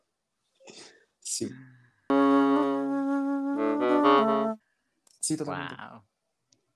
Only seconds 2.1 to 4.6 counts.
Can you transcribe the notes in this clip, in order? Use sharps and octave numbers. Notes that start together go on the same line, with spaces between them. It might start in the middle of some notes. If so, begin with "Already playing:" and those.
Already playing: C#3 C#4
D4
C#4
A2 D4
B2
D4
C#3
A3
C#3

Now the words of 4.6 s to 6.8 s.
Sí, totalmente. Wow.